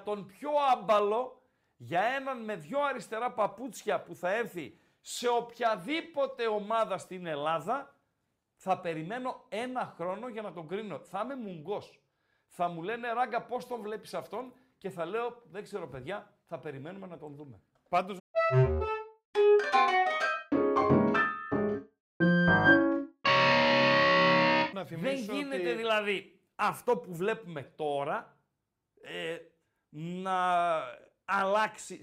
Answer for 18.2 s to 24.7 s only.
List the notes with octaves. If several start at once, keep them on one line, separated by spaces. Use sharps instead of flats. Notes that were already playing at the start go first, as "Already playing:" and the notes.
E5
C3
D#2
A4
G#4
D5 G6
B3 F4 G4 A4
F#4
D#5 C#6
D#5 E5 G6
C#4 D#4 F4 G#4 A4
G#4 D#5 G5 C6 C#6
D#3 E3 G#3 A#3 C#4
D#6 E6 G6 A6
A1 G#3 A3
F3 G6
G#1
C#4 E4
D#4 C#5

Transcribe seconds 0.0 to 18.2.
τον πιο άμπαλο, για έναν με δυο αριστερά παπούτσια που θα έρθει σε οποιαδήποτε ομάδα στην Ελλάδα, θα περιμένω ένα χρόνο για να τον κρίνω. Θα είμαι μουγκός. Θα μου λένε ράγκα πώς τον βλέπεις αυτόν; Και θα λέω δεν ξέρω παιδιά, θα περιμένουμε να τον δούμε. Πάντως